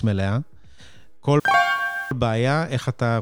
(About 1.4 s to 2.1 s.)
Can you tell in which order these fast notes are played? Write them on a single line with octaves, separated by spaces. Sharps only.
G6 G5 C#6 F5